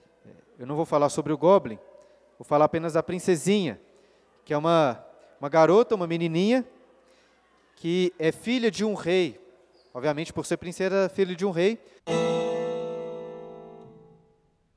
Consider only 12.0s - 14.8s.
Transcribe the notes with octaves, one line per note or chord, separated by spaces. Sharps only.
E3 G3 A3 A#3 E5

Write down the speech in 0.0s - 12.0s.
Eu não vou falar sobre o Goblin, vou falar apenas da princesinha, que é uma, uma garota, uma menininha, que é filha de um rei. Obviamente, por ser princesa, filha de um rei,